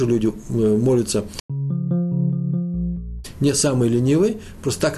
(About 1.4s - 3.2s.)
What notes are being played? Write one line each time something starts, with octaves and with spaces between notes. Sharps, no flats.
C#3
F3
F3
C#3
F3
F3
A#1
A#1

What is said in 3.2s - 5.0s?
не самые ленивые, просто так